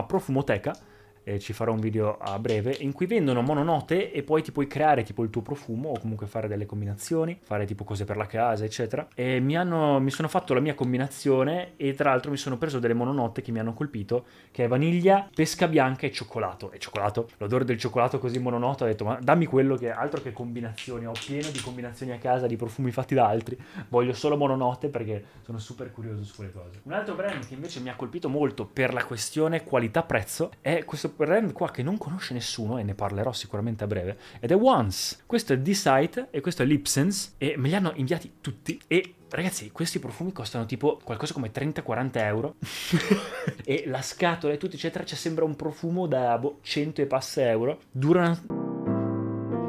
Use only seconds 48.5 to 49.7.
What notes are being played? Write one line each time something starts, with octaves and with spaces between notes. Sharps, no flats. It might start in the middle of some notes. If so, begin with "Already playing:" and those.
Already playing: C3 E3 G3 A#3
A2 G3 C4 E4 A#4
E3 A#3 F4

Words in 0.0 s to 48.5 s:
Profumoteca eh, ci farò un video a breve, in cui vendono mononote e poi ti puoi creare tipo il tuo profumo o comunque fare delle combinazioni, fare tipo cose per la casa, eccetera. E mi, hanno, mi sono fatto la mia combinazione e tra l'altro mi sono preso delle mononote che mi hanno colpito, che è vaniglia, pesca bianca e cioccolato. E cioccolato, l'odore del cioccolato così mononoto, ho detto ma dammi quello che altro che combinazioni, ho pieno di combinazioni a casa, di profumi fatti da altri, voglio solo mononote perché sono super curioso su quelle cose. Un altro brand che invece mi ha colpito molto per la questione qualità-prezzo è questo brand qua che non conosce nessuno e ne parlerò sicuramente a breve ed è Once. Questo è D-Site e questo è Lipsense e me li hanno inviati tutti e ragazzi, questi profumi costano tipo qualcosa come 30-40 euro. e la scatola e tutto, eccetera, c'è sembra un profumo da boh, 100 e passa euro. Durano